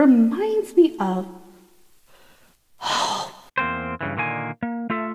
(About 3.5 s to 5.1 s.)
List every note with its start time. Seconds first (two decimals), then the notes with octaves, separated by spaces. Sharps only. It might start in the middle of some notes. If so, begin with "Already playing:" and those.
3.58 E2 A#3 C4 C5
4.01 G2 C#3 E3
4.17 A#2 D3 D#3 A#3 G#5
4.63 A#3
4.90 A3 F4 A4 E5